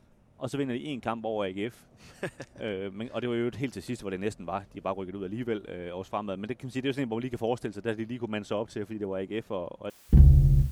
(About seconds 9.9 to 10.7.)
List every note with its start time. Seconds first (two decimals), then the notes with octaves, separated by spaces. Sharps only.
10.13 E1 C#2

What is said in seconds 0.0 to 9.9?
og så vinder de en kamp over AGF. øh, men, og det var jo helt til sidst, hvor det næsten var. De bare rykket ud alligevel øh, også fremad. Men det kan man sige, det er jo sådan en, hvor man lige kan forestille sig, at de lige kunne mande sig op til, fordi det var AGF og, og